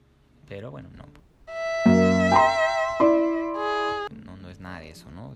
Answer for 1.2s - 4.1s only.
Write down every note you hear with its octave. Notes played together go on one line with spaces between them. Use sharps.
E5
F#2 A#3
G5 A#5 C6
E4 D5 C6
G#4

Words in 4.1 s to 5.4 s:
no, no, es nada de eso, ¿no?